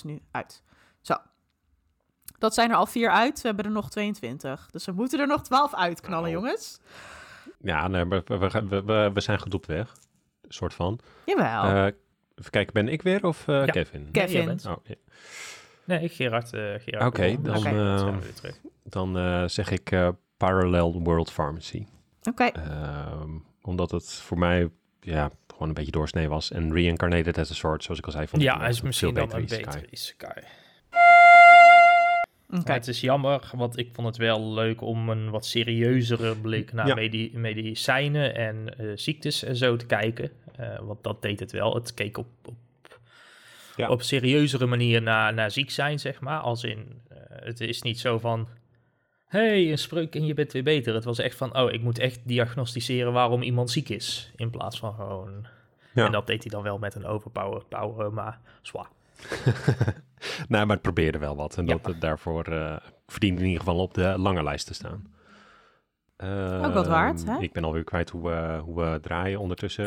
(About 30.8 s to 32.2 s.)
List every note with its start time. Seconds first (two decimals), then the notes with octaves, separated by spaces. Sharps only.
30.96 F5